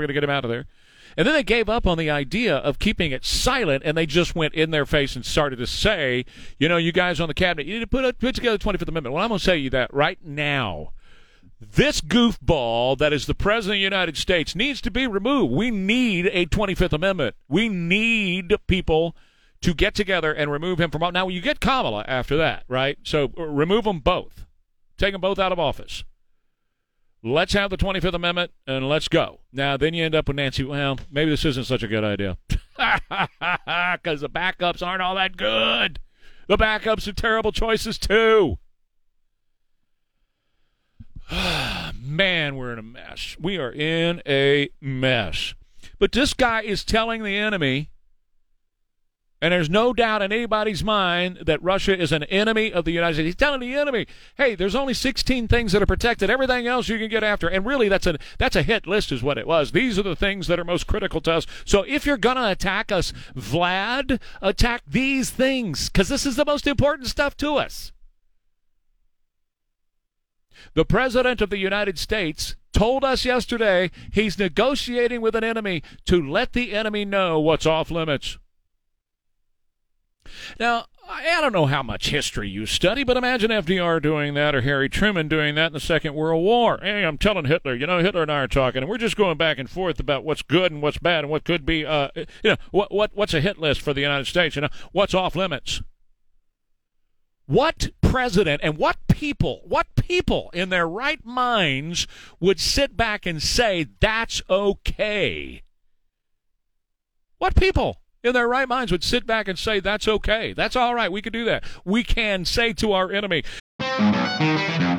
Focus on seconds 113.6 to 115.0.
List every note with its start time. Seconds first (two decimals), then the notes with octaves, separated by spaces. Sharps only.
113.81 C4
113.99 G#2
114.13 B1
114.25 F#5
114.40 D#3
114.56 G3
114.68 E3
114.80 F2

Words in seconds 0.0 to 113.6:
We're going to get him out of there. And then they gave up on the idea of keeping it silent, and they just went in their face and started to say, you know, you guys on the cabinet, you need to put, a, put together the 25th Amendment. Well, I'm going to tell you that right now. This goofball that is the President of the United States needs to be removed. We need a 25th Amendment. We need people to get together and remove him from. Office. Now, you get Kamala after that, right? So uh, remove them both. Take them both out of office. Let's have the 25th Amendment and let's go. Now, then you end up with Nancy. Well, maybe this isn't such a good idea. Because the backups aren't all that good. The backups are terrible choices, too. Man, we're in a mess. We are in a mess. But this guy is telling the enemy and there's no doubt in anybody's mind that Russia is an enemy of the United States. He's telling the enemy, "Hey, there's only 16 things that are protected. Everything else you can get after." And really, that's a that's a hit list, is what it was. These are the things that are most critical to us. So if you're gonna attack us, Vlad, attack these things because this is the most important stuff to us. The President of the United States told us yesterday he's negotiating with an enemy to let the enemy know what's off limits. Now, I don't know how much history you study, but imagine FDR doing that or Harry Truman doing that in the Second World War. Hey, I'm telling Hitler, you know, Hitler and I are talking, and we're just going back and forth about what's good and what's bad and what could be, uh, you know, what what what's a hit list for the United States? You know, what's off limits? What president and what people, what people in their right minds would sit back and say that's okay? What people? In their right minds would sit back and say, that's okay. That's all right. We can do that. We can say to our enemy,